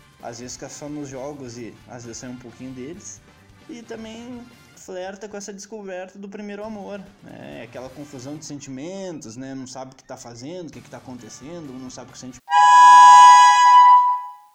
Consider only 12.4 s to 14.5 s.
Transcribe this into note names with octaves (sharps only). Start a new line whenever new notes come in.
G#5 B5